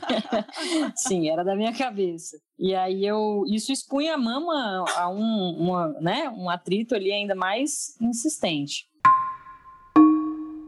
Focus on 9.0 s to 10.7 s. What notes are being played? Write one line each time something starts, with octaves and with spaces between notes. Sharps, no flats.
C6
D#4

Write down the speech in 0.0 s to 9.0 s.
Sim, era da minha cabeça. E aí eu isso expunha a mama a um, uma, né, um atrito ali ainda mais insistente.